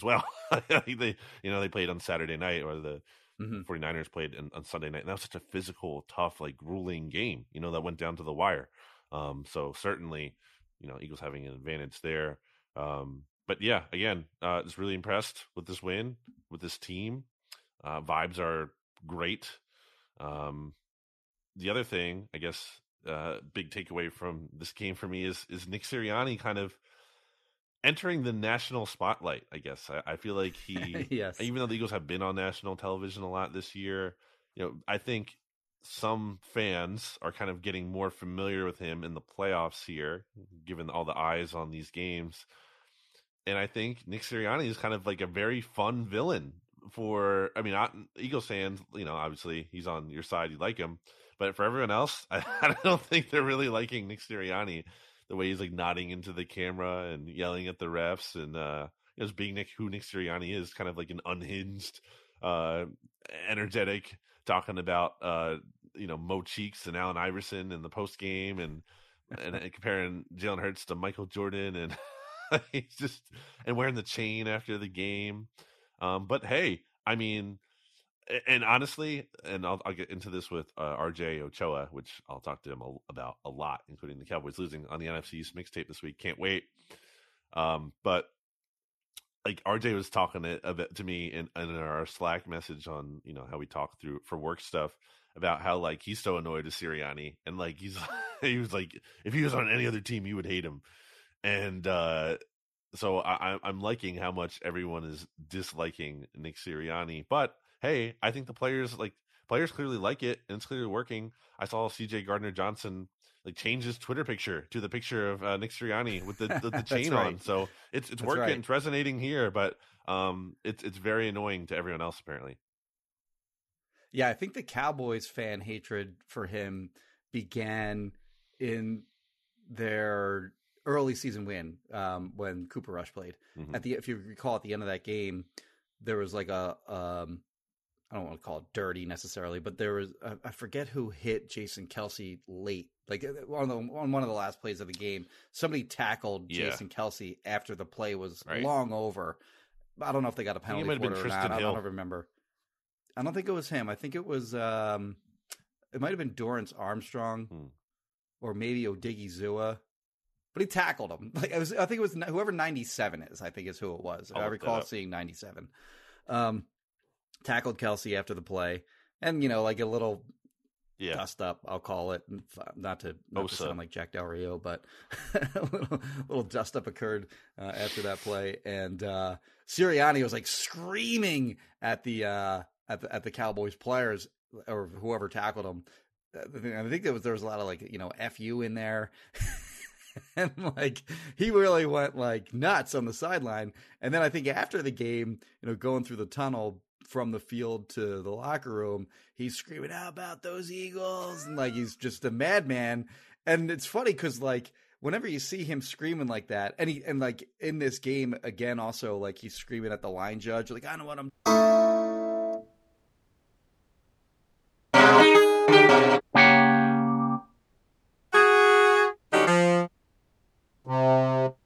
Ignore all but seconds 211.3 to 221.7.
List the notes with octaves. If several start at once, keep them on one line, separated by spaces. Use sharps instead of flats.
A3 C#4 D#4 E4 A4
B2 G#3
D#4
G#4
D3 G4
B2
C#3 A#3 G4 C#5 F#5
F#4 G#4
D3 F#3 G3 C#4 D#4 G4
F3
C3